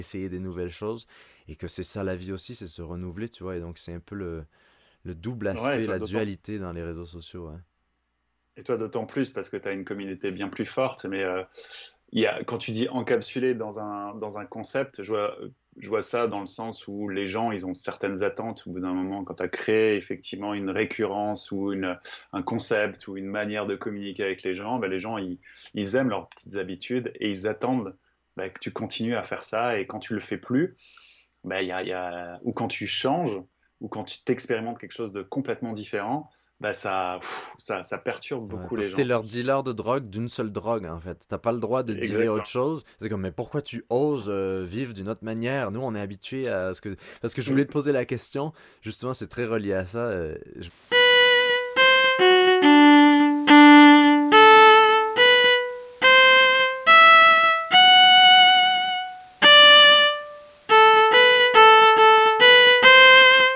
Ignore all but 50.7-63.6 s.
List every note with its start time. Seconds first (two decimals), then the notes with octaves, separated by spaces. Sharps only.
50.93 B4
51.77 C5
52.20 F#4
52.63 D4
53.48 D4
54.32 A4
55.18 B4
56.03 C5
56.87 E5
57.72 F#5
59.43 D5
60.70 A4
61.12 B4
61.55 A4
61.98 A4
62.40 B4
62.83 C5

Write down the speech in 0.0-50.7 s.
essayer des nouvelles choses et que c'est ça la vie aussi, c'est se renouveler, tu vois. Et donc, c'est un peu le, le double aspect, la dualité dans les réseaux sociaux. Et toi, d'autant plus parce que tu as une communauté bien plus forte, mais. Euh, quand tu dis encapsulé dans un, concept, je vois, ça dans le sens où les gens, ils ont certaines attentes. Au bout d'un moment, quand tu as créé effectivement une récurrence ou un concept ou une manière de communiquer avec les gens, ben les gens, ils, aiment leurs petites habitudes et ils attendent ben, que tu continues à faire ça. Et quand tu le fais plus, ben, ou quand tu changes, ou quand tu t'expérimentes quelque chose de complètement différent, bah ça, ça, ça, perturbe beaucoup les gens. T'es leur dealer de drogue d'une seule drogue en fait. T'as pas le droit de dire autre chose. C'est comme mais pourquoi tu oses euh, vivre d'une autre manière? Nous on est habitués à ce que parce que je voulais te poser la question. Justement c'est très relié à ça. Euh, je